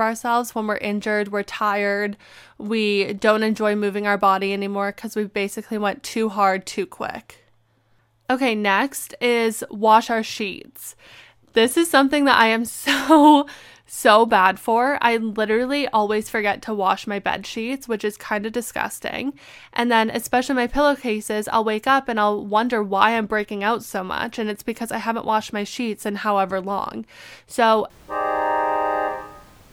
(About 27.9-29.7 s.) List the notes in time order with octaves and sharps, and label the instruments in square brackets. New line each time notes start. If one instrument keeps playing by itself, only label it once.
[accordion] D#4 G4 G#4 C5 D5 A#5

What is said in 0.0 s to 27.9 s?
ourselves when we're injured, we're tired, we don't enjoy moving our body anymore because we basically went too hard too quick. Okay, next is wash our sheets. This is something that I am so, so bad for. I literally always forget to wash my bed sheets, which is kind of disgusting. And then, especially my pillowcases, I'll wake up and I'll wonder why I'm breaking out so much. And it's because I haven't washed my sheets in however long. So,